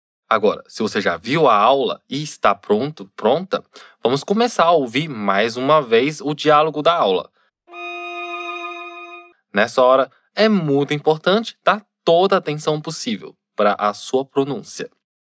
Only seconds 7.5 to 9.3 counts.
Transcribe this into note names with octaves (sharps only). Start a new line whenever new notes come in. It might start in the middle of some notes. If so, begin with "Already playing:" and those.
F4 D#6